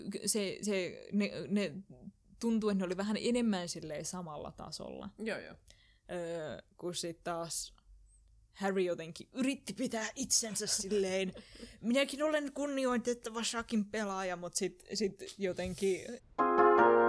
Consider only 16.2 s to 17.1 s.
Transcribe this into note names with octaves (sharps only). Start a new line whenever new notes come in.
C4 F4 G#4
C4 F4 G#4
A#2 G4 A#4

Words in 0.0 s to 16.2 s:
se, se, ne, ne tuntuu, että ne oli vähän enemmän silleen samalla tasolla. Joo, joo. Öö, kun sitten taas Harry jotenkin yritti pitää itsensä silleen, minäkin olen kunnioitettava shakin pelaaja, mutta sitten sit jotenkin